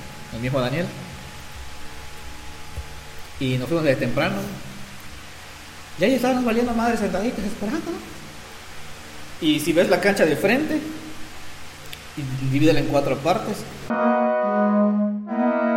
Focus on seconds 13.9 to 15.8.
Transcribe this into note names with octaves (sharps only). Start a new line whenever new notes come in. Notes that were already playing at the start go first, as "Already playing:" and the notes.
Already playing: A#3 F#4 B4 D#5 F#5
G#3
A#3 E4 A#4 D#5 F#5
B3
A#3